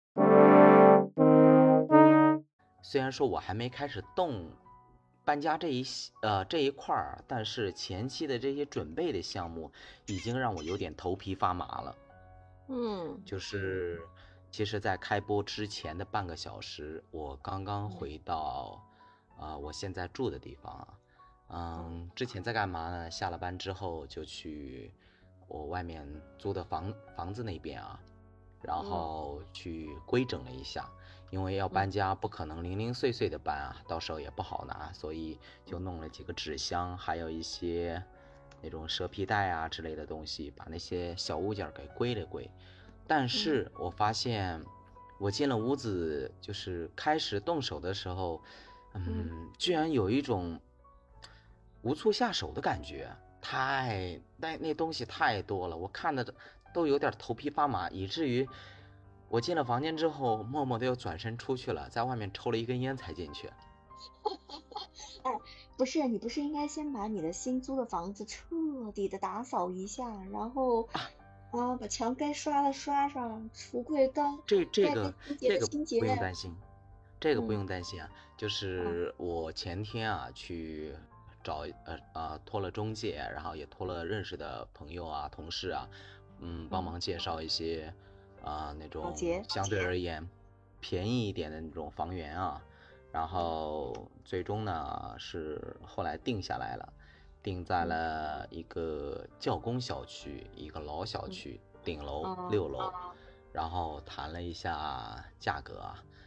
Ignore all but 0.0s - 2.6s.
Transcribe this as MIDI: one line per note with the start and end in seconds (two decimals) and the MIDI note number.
0.18 1.00 50
0.18 1.00 55
0.18 1.00 57
0.18 1.00 60
0.18 1.00 62
1.18 1.80 51
1.18 1.80 60
1.91 2.33 50
1.91 2.33 63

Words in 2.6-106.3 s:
虽然说我还没开始动。搬家这一呃这一块儿，但是前期的这些准备的项目已经让我有点头皮发麻了。嗯，就是其实，在开播之前的半个小时，我刚刚回到啊、呃我现在住的地方啊。嗯，之前在干嘛呢？下了班之后就去我外面租的房房子那边啊，然后去规整了一下。因为要搬家，不可能零零碎碎的搬啊，到时候也不好拿，所以就弄了几个纸箱，还有一些那种蛇皮袋啊之类的东西，把那些小物件给归了归。但是我发现，我进了屋子，就是开始动手的时候，嗯，居然有一种无处下手的感觉，太那那东西太多了，我看的都有点头皮发麻，以至于。我进了房间之后，默默的又转身出去了，在外面抽了一根烟才进去。哎，不是，你不是应该先把你的新租的房子彻底的打扫一下，然后啊，把墙该刷的刷上，橱柜刚这这个该清洁这个的清洁不用担心，这个不嗯用担心啊。就是我前天啊去找呃啊托了中介，然后也托了认识的朋友啊、同事啊，嗯，帮忙介绍一些啊、那种相对而言便宜一点的那种房源啊。然后最终呢是后来定下来了，定在了一个教工小区，一个老小区，顶楼哦六楼。哦然后谈了一下价格啊，